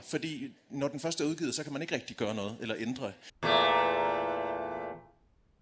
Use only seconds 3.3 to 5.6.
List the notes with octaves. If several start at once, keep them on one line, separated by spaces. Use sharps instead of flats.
E2 A#2 A3